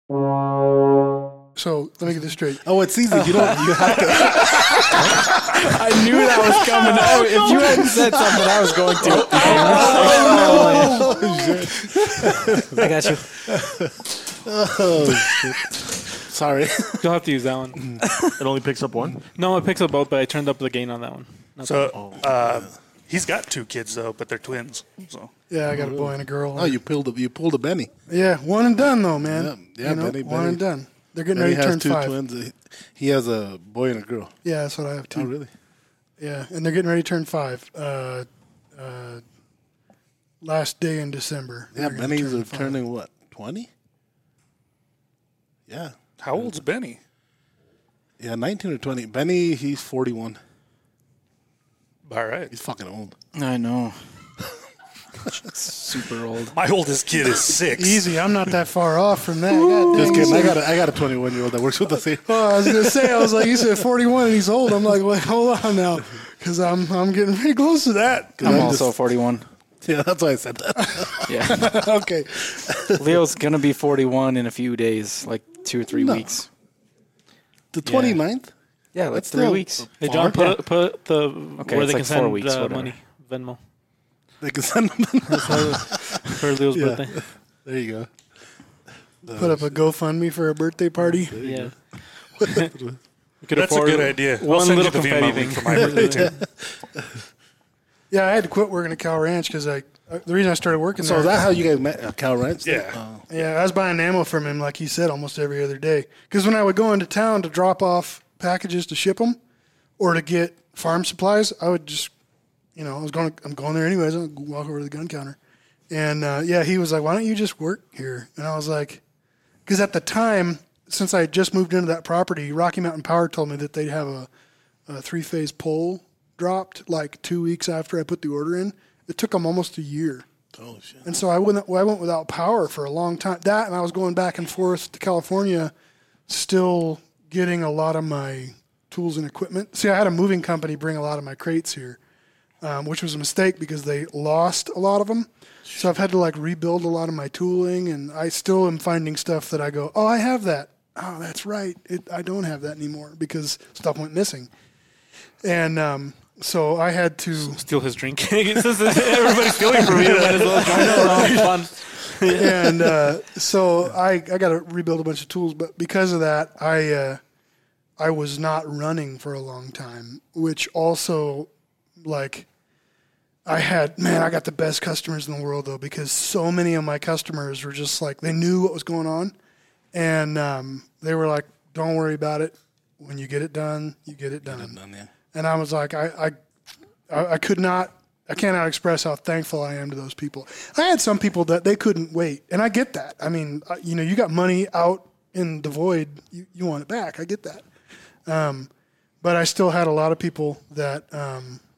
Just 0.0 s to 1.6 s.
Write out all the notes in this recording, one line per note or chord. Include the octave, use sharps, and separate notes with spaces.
C#3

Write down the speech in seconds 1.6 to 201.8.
so let me get this straight. Oh, it's easy. You don't. You have to. I knew that was coming. Oh, if you hadn't said something, I was going to. oh, I got you. Oh shit. Sorry. You'll have to use that one. It only picks up one. No, it picks up both, but I turned up the gain on that one. Not so uh, he's got two kids though, but they're twins. So Yeah, I got a boy and a girl. Oh, you pulled a you pulled a Benny. yeah, one and done though, man. Yeah, yeah, You know, Benny- one Benny- and done. They're getting Benny ready to has turn two five. twins. He has a boy and a girl. Yeah, that's what I have too. Oh, really? Yeah, and they're getting ready to turn five. Uh, uh, last day in December. Yeah, They're gonna Benny's turn are five. turning what? Twenty? Yeah. How old's Benny? Yeah, nineteen or twenty. Benny, he's forty-one. All right. He's fucking old. I know. Super old. My oldest kid is six. Easy, I'm not that far off from that. God Just kidding. I got a, I got a twenty-one-year-old that works with us here. Oh, I was gonna say, I was like, you said 41 and he's old. I'm like, wait, hold on now, because I'm I'm getting pretty close to that. I'm I'm also just- 41. Yeah, that's why I said that. Yeah. okay, Leo's going to be 41 in a few days, like two or three No. weeks. The 29th? Yeah, like That's three still weeks. Hey, John, far. put, put the Okay, where it's they like can four send weeks, uh, whatever. money, Venmo, They can send them. for Leo's Yeah. birthday. there you go. put up a GoFundMe for a birthday party. Yeah. We could That's a afford good idea. I'll One send you little the confetti Venmo thing link for my birthday too. Yeah, I had to quit working at Cal Ranch because I uh, the reason I started working there. So there. is that how you guys met at Cal Ranch? Yeah. Oh. Yeah, I was buying ammo from him, like he said, almost every other day. Because when I would go into town to drop off packages to ship them, or to get farm supplies, I would just, you know, I was going, I'm going there anyways. I'll walk over to the gun counter, and uh, yeah, he was like, "Why don't you just work here?" And I was like, because at the time, since I had just moved into that property, Rocky Mountain Power told me that they'd have a, a three phase pole dropped like two weeks after I put the order in. It took them almost a year. Oh, shit. And so I went, I went without power for a long time. That, and I was going back and forth to California, still getting a lot of my tools and equipment. See, I had a moving company bring a lot of my crates here, um, which was a mistake because they lost a lot of them. So I've had to like rebuild a lot of my tooling, and I still am finding stuff that I go, oh, I have that. Oh, that's right. It, I don't have that anymore because stuff went missing. And um, so I had to. steal his drink. Since Everybody's stealing from me. Might as well join fun. and uh, so I, I got to rebuild a bunch of tools, but because of that, I uh, I was not running for a long time, which also like I had man, I got the best customers in the world though because so many of my customers were just like they knew what was going on, and um, they were like, "Don't worry about it. When you get it done, you get it done." Done, yeah. And I was like, I, I, I could not, I cannot express how thankful I am to those people. I had some people that they couldn't wait, and I get that. I mean, uh, you know, you got money out in the void, you, you want it back. I get that. Um, but I still had a lot of people that um,